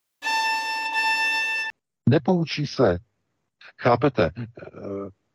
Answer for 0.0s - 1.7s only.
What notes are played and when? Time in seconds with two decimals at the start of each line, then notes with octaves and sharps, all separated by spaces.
0.23 A5
0.94 A5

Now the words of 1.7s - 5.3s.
Nepoučí se. Chápete?